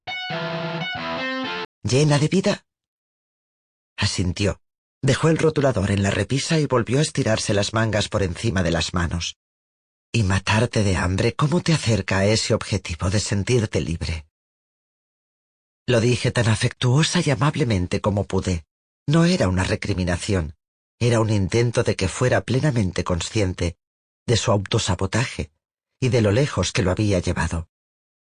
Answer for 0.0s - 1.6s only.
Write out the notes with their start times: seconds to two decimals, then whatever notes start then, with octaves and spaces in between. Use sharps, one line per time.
0.08 F#5
0.30 E3 F3
0.81 F#5
0.95 E2
1.17 C4
1.45 F4 A4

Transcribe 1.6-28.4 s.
llena de vida? Asintió. Dejó el rotulador en la repisa y volvió a estirarse las mangas por encima de las manos. Y matarte de hambre, ¿cómo te acerca a ese objetivo de sentirte libre? Lo dije tan afectuosa y amablemente como pude. No era una recriminación, era un intento de que fuera plenamente consciente de su autosabotaje y de lo lejos que lo había llevado.